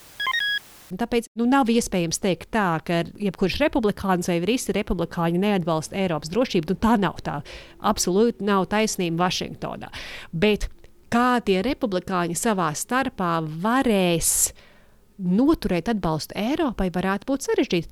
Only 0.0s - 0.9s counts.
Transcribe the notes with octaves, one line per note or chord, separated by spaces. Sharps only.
G#6
C6
A#6
G#6